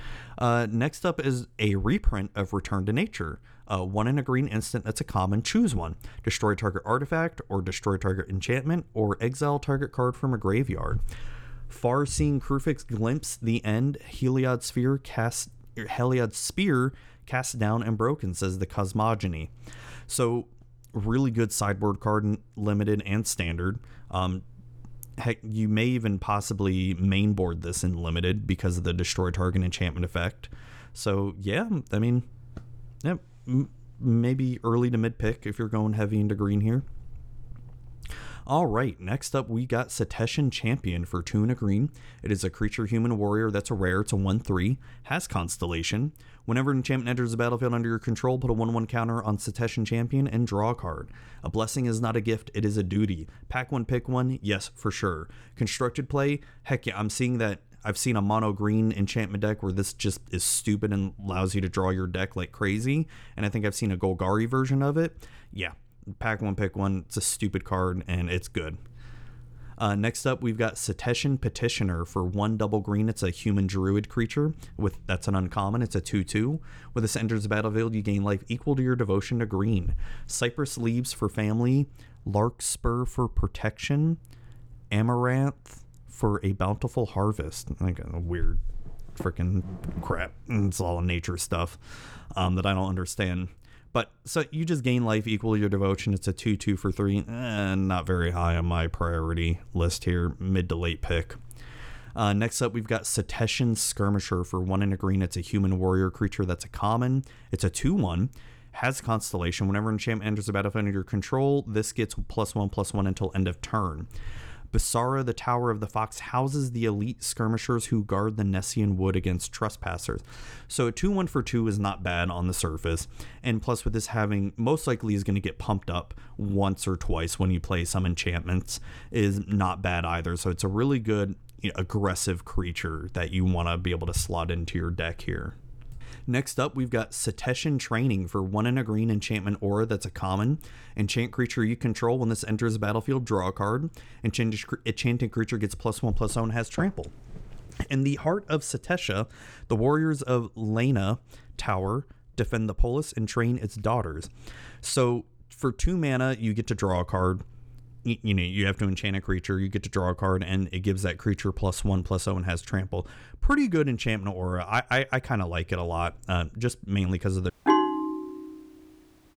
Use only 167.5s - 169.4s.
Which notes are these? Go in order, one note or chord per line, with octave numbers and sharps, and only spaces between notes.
C#4 D#4 F#4 C6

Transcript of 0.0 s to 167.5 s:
Uh, next up is a reprint of Return to Nature. Uh, one in a green instant that's a common, choose one. Destroy target artifact, or destroy target enchantment, or exile target card from a graveyard. Far seeing Kruphix glimpse the end, Heliod Sphere cast Heliod Spear cast down and broken, says the Cosmogony. So really good sideboard card, limited and standard. Um, heck, you may even possibly mainboard this in limited because of the destroy target enchantment effect. So yeah, I mean, yeah, m- maybe early to mid pick if you're going heavy into green here. All right, next up we got Setessan Champion for two and a green. It is a creature human warrior that's a rare. It's a 1 3, has Constellation. Whenever an enchantment enters the battlefield under your control, put a 1 1 counter on Setessan Champion and draw a card. A blessing is not a gift, it is a duty. Pack one, pick one, yes, for sure. Constructed play, heck yeah, I'm seeing that I've seen a mono green enchantment deck where this just is stupid and allows you to draw your deck like crazy. And I think I've seen a Golgari version of it. Yeah, pack one, pick one. It's a stupid card and it's good. Uh, next up, we've got Setessan Petitioner for one double green. It's a human druid creature with that's an uncommon. It's a two-two. When this enters the battlefield, you gain life equal to your devotion to green. Cypress leaves for family. Larkspur for protection. Amaranth for a bountiful harvest. Like a weird freaking crap. It's all nature stuff um, that I don't understand. But so you just gain life equal your devotion. It's a 2 2 for 3. Eh, not very high on my priority list here. Mid to late pick. Uh, next up, we've got Setessan Skirmisher for one in a green. It's a human warrior creature that's a common. It's a 2 1. Has Constellation. Whenever enchantment enters the battlefield under your control, this gets plus 1 plus 1 until end of turn. Basara, the Tower of the Fox, houses the elite skirmishers who guard the Nessian Wood against trespassers. So a 2 1 for 2 is not bad on the surface. And plus, with this having, most likely is going to get pumped up once or twice when you play some enchantments, is not bad either. So it's a really good you know, aggressive creature that you want to be able to slot into your deck here. Next up, we've got Setessan Training for one in a green enchantment aura that's a common. Enchant creature you control when this enters the battlefield, draw a card. Enchanted creature gets plus one plus one has trample. In the heart of Setessa, the warriors of Lena Tower defend the polis and train its daughters. So for two mana, you get to draw a card you, know you have to enchant a creature you get to draw a card and it gives that creature plus one plus zero and has trample. Pretty good enchantment aura. I i, I kind of like it a lot uh, just mainly because of the